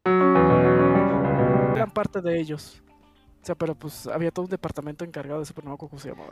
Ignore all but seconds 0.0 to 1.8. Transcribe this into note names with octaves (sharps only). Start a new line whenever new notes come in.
F#3
C#4
E2
B2
F#3
C#4
G3
C#2
C#2
B2
G3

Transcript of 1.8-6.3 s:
eran parte de ellos. O sea, pero pues había todo un departamento encargado de eso, pero no me acuerdo cómo se llamaba.